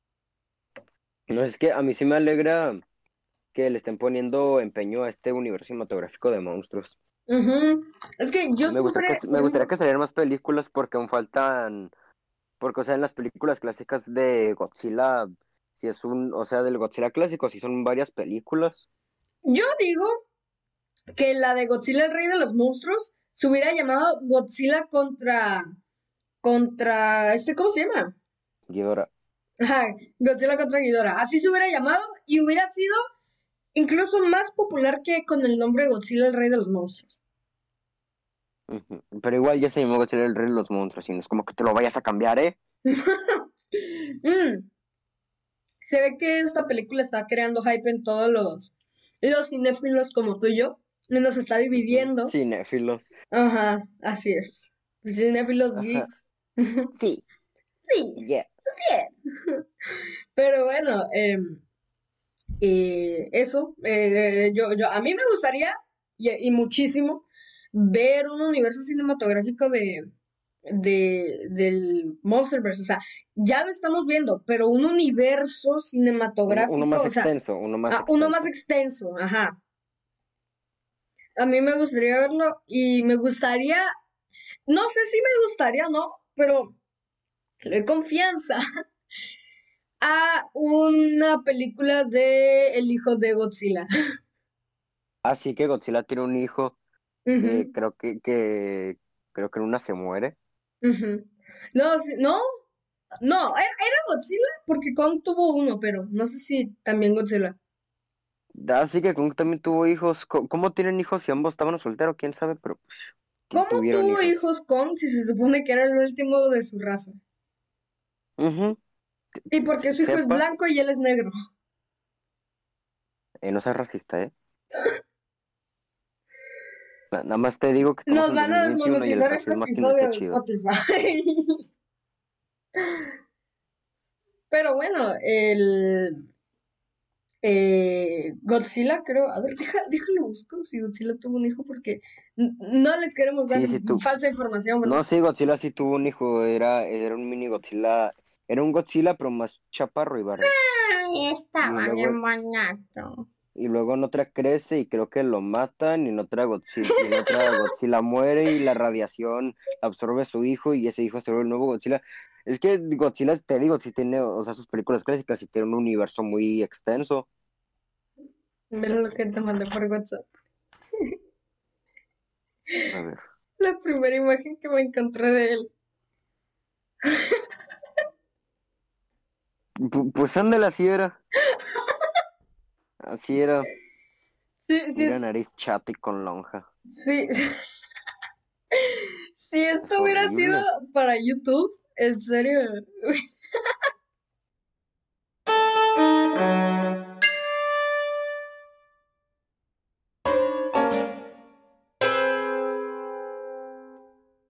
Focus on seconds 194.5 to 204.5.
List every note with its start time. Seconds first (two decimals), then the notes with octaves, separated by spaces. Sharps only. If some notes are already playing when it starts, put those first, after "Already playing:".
195.47 A4
195.96 D#4
196.36 F#3
197.22 D5 G#6 C7 F7
200.25 D4 D#4 C5 C#5 B5
200.74 A#3 C#4 A5
200.91 G#3 A#4 D5
202.01 C4 G#4 A4 B4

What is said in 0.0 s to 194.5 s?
No, es que a mí sí me alegra que le estén poniendo empeño a este universo cinematográfico de monstruos. Es que yo me que, me gustaría que salieran más películas porque aún faltan... Porque, o sea, en las películas clásicas de Godzilla, si es un... O sea, del Godzilla clásico, si son varias películas. Yo digo que la de Godzilla, el rey de los monstruos, se hubiera llamado Godzilla contra. contra. este, ¿cómo se llama? Ghidorah. Ajá, Godzilla contra Ghidorah. Así se hubiera llamado y hubiera sido incluso más popular que con el nombre Godzilla, el rey de los monstruos. Pero igual ya se llamó Godzilla, el rey de los monstruos, y no es como que te lo vayas a cambiar, ¿eh? Mm. Se ve que esta película está creando hype en todos los, los cinéfilos como tú y yo nos está dividiendo. Cinéfilos. Ajá, así es. Cinéfilos geeks. Sí. sí. Yeah. Bien. Pero bueno, em, eh, eso, eh, yo, yo, a mí me gustaría, y, muchísimo, ver un universo cinematográfico de, de, del Monsterverse. O sea, ya lo estamos viendo, pero un universo cinematográfico. Uno más extenso, uno más ah, Uno más extenso, ajá. A mí me gustaría verlo y me gustaría, no sé si me gustaría, ¿no? Pero le doy confianza a una película de El hijo de Godzilla. Ah, sí, que Godzilla tiene un hijo. creo que, que, creo que en una se muere. No, no, no, era, era Godzilla porque Kong tuvo uno, pero no sé si también Godzilla. Así que Kong también tuvo hijos. ¿Cómo tienen hijos si ambos estaban solteros? ¿Quién sabe? Pero pues, ¿Cómo tuvo hijos? Kong si se supone que era el último de su raza? Y porque su hijo es blanco y él es negro. Eh, no seas racista, ¿eh? Nada más te digo que nos van a desmonetizar este episodio de Spotify. Pero bueno, el eh, Godzilla, creo. A ver, déjalo busco si Godzilla tuvo un hijo porque no les queremos dar falsa información. No, sí, Godzilla sí tuvo un hijo. Era, era un mini Godzilla. Era un Godzilla, pero más chaparro y barro. Ay, estaba bien bañado. Y luego en otra crece y creo que lo matan. Y en otra Godzilla, en otra Godzilla muere y la radiación absorbe a su hijo. Y ese hijo se vuelve el nuevo Godzilla. Es que Godzilla, te digo, si tiene, o sea, sus películas clásicas y tiene un universo muy extenso. Mira lo que te mandé por WhatsApp. A ver. La primera imagen que me encontré de él. pues ándale, así era. Así era. Sí, sí. Mira nariz chata y con lonja. Sí. si esto hubiera sido para YouTube, en serio.